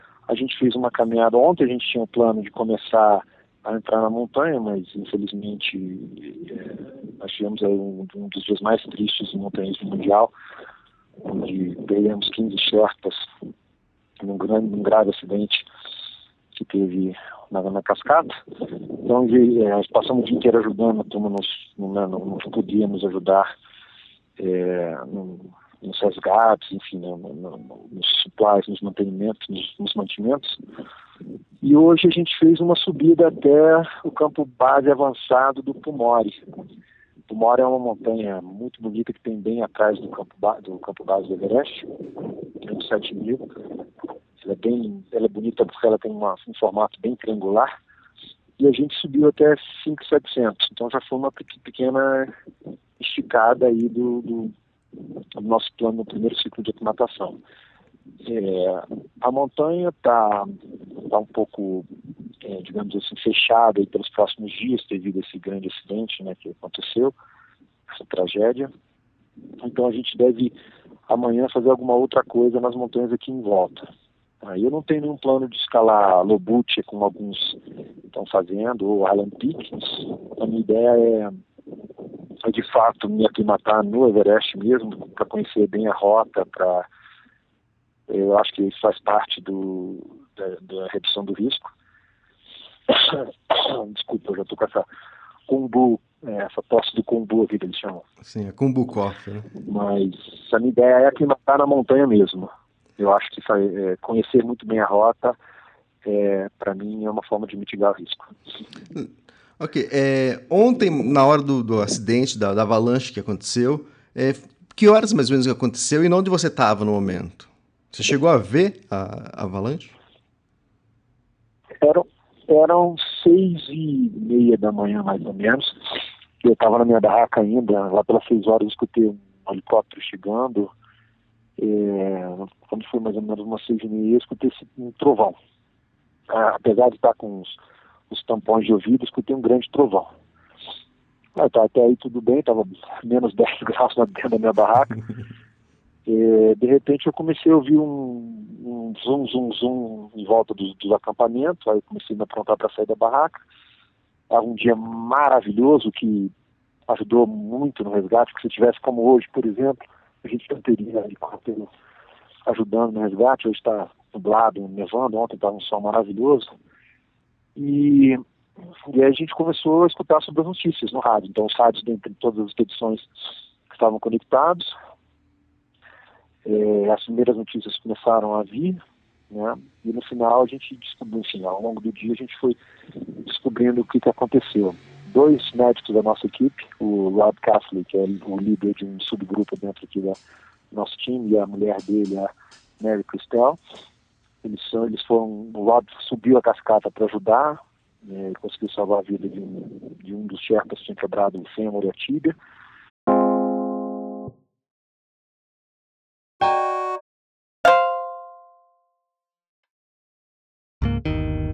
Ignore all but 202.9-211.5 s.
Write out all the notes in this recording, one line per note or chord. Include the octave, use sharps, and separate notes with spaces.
G#3 C4 F4
F#4 D5 D#5 G5 A#5
C5 F5
C#2 G#2 A#3
G1 D#2 D#3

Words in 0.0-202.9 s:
a gente fez uma caminhada ontem, a gente tinha um plano de começar a entrar na montanha, mas infelizmente é, nós tivemos um, um, dos dias mais tristes do montanhismo mundial, onde perdemos 15 Sherpas num, grande, num grave acidente que teve na, na cascata. Então de, é, nós passamos o dia inteiro ajudando, como nós não, não, não podíamos ajudar é, nos resgates, enfim, no, no, nos supplies, nos mantenimentos, nos, nos, mantimentos. E hoje a gente fez uma subida até o campo base avançado do Pumori. Pumori é uma montanha muito bonita que tem bem atrás do campo, do campo base do Everest, uns 7 mil. Ela é, bem, ela é bonita porque ela tem uma, um formato bem triangular. E a gente subiu até 5,700. Então já foi uma pequena esticada aí do, do o nosso plano no primeiro ciclo de aclimatação. É, a montanha está tá um pouco, é, digamos assim, fechada pelos próximos dias devido a esse grande acidente né, que aconteceu, essa tragédia. Então a gente deve amanhã fazer alguma outra coisa nas montanhas aqui em volta. Aí eu não tenho nenhum plano de escalar Lobuche, como alguns estão fazendo, ou Island Peak. A minha ideia é de fato me aclimatar no Everest mesmo, para conhecer bem a rota, para eu acho que isso faz parte do, da, da redução do risco. Desculpa, eu já estou com essa kumbu, é, essa tosse do kumbu aqui que eles chamam. Sim, é kumbu coffee. Né? Mas a minha ideia é aclimatar na montanha mesmo. Eu acho que é, conhecer muito bem a rota, é, para mim, é uma forma de mitigar o risco. Ok. É, ontem, na hora do, do acidente, da, da, avalanche que aconteceu, é, que horas mais ou menos aconteceu e onde você estava no momento? Você chegou a ver a, a avalanche? Eram, eram seis e meia da manhã, mais ou menos. Eu estava na minha barraca ainda, lá pelas seis horas eu escutei um helicóptero chegando. É, quando foi mais ou menos umas seis e meia, eu escutei um trovão. Ah, apesar de estar com os os tampões de ouvido, escutei um grande trovão. Ah, tá, até aí tudo bem, estava menos 10 graus dentro da minha barraca. E, de repente eu comecei a ouvir um, um zoom, zoom, zoom em volta dos, dos acampamentos, aí comecei a me aprontar para sair da barraca. Era um dia maravilhoso que ajudou muito no resgate, porque se tivesse como hoje, por exemplo, a gente não teria ajudando no resgate, hoje está nublado, nevando, ontem estava um sol maravilhoso. E, e a gente começou a escutar sobre as notícias no rádio. Então, os rádios, dentre todas as expedições que estavam conectados, é, as primeiras notícias começaram a vir, né? E no final a gente descobriu, enfim, ao longo do dia a gente foi descobrindo o que, que aconteceu. Dois médicos da nossa equipe, o Rob Castley, que é o líder de um subgrupo dentro aqui do nosso time, e a mulher dele, a Mary Christel, eles, são, eles foram, o Rob subiu a cascata para ajudar, né, conseguiu salvar a vida de um, de um dos Sherpas que tinha quebrado o fêmur e a tíbia.